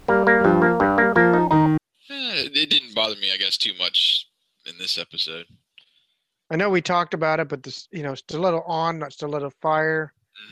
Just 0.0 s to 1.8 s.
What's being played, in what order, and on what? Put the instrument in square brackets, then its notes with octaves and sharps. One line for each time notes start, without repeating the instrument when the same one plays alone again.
[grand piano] G3 [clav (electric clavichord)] A#3
[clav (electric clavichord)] A#3
[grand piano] G3
[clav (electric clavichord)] G2 [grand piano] F3
[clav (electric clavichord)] A#3
[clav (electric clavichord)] G2 [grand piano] G3
[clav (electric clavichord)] A#3
[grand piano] F3 [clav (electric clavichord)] A#3
[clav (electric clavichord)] D#4
[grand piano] D#3 [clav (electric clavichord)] D#4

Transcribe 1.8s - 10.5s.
eh, it didn't bother me, I guess, too much in this episode. I know we talked about it, but this, you know, stiletto on, not stiletto fire.